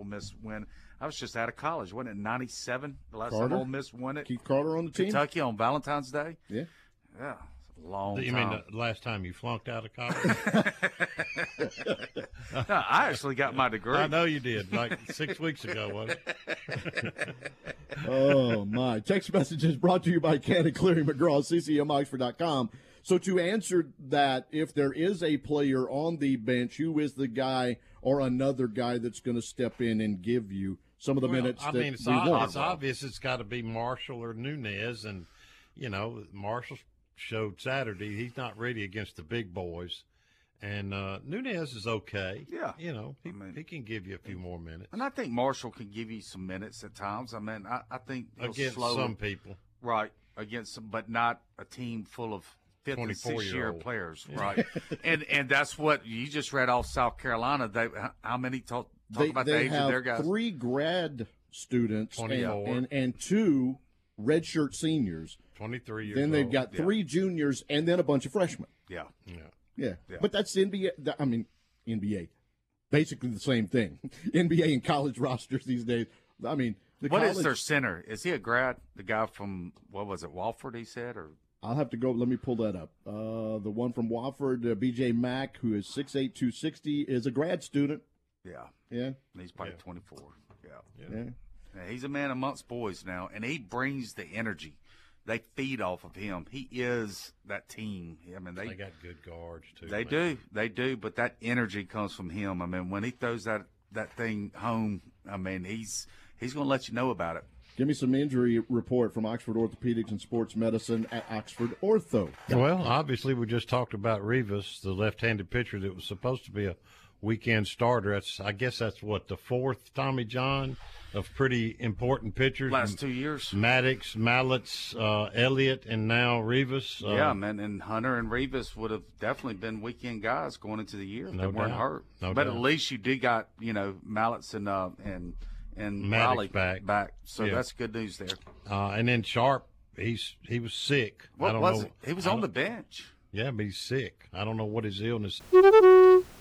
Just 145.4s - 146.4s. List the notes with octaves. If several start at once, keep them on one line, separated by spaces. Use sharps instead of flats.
F#4
G4
A4
F#4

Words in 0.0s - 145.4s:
Miss win? I was just out of college. Wasn't it '97? The last Carter? time Ole Miss won it. Keith Carter on the team. Kentucky on Valentine's Day. Yeah. Yeah, it's a long You time. mean the last time you flunked out of college? No, I actually got my degree. I know you did, like six weeks ago, wasn't it? oh my! Text messages brought to you by Cannon Cleary McGraw, ccmoxford.com. So to answer that, if there is a player on the bench, who is the guy or another guy that's going to step in and give you some of the Well, minutes I that mean, it's, we ob- want? it's obvious it's got to be Marshall or Nunez, and you know Marshall showed Saturday he's not ready against the big boys, and uh, Nunez is okay. Yeah. you know he, he can give you a few more minutes And I think Marshall can give you some minutes at times. I mean, I, I think he'll against slow some people. Right. Against some, but not a team full of fifth and sixth year 24-year-old. players. Yeah. Right. and and that's what you just read off South Carolina. They how many talk, talk they about the age have of their guys? three grad students and, and and two redshirt seniors. Twenty three years. Then they've old. got three juniors and then a bunch of freshmen. Yeah. Yeah. Yeah. Yeah. But that's NBA. th- I mean, NBA. Basically the same thing. NBA and college rosters these days. I mean, the What is college, their center? Is he a grad? The guy from what was it? Wofford? He said, or I'll have to go. Let me pull that up. Uh, the one from Wofford, uh, BJ Mack, who is 6'8", 260, is a grad student. yeah, Yeah. he's probably twenty four. Yeah. Yeah. Yeah, he's a man amongst boys now, and he brings the energy. They feed off of him. He is that team. I mean, They they got good guards too. They man. do, they do, but that energy comes from him. I mean, when he throws that that thing home, I mean, he's he's going to let you know about it. Give me some injury report from Oxford Orthopedics and Sports Medicine at Oxford Ortho. Well, obviously, we just talked about Rivas, the left-handed pitcher that was supposed to be a weekend starter. That's, I guess, that's what the fourth Tommy John of pretty important pitchers. Last two years. Maddox, Mallitz, uh, Elliott, and now Rivas. Uh, yeah, man, and Hunter and Rivas would have definitely been weekend guys going into the year if No they weren't doubt. hurt. No but doubt. at least you did got you know Mallitz and uh, and and Maddox back. back. So Yeah. that's good news there. Uh, and then Sharp, he's he was sick. I What don't was know. it? He was on the bench. Yeah, but he's sick. I don't know what his illness